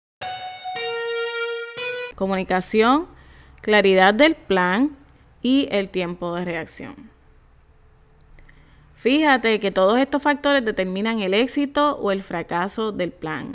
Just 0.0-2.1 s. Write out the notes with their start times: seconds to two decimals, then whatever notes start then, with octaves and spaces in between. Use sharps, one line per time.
0.23 F#5
0.76 A#4
1.78 B4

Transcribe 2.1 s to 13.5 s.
Comunicación, claridad del plan y el tiempo de reacción. Fíjate que todos estos factores determinan el éxito o el fracaso del plan.